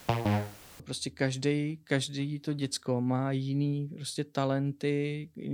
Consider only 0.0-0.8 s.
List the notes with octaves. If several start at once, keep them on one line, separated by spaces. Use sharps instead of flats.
A#2
G#2